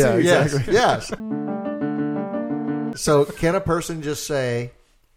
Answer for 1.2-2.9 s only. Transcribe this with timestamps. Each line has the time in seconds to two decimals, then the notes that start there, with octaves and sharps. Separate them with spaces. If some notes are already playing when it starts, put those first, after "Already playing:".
Already playing: A3
1.31 D3
1.47 G3
1.65 D4
1.81 D3 A3
1.98 D3
2.16 G3
2.32 A#3 D4
2.50 D3
2.68 D3